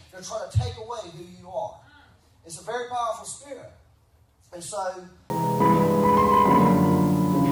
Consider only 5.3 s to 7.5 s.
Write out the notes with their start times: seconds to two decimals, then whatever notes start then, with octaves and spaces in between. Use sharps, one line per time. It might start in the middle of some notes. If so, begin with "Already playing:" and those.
Already playing: C3 E3 G#3 C4 A#5
5.60 G2 E3 G#3 B3 B5
6.04 B5
6.17 C6
6.31 B5
6.46 F#2 D3 F3 A#3 B5
7.33 C#3 E3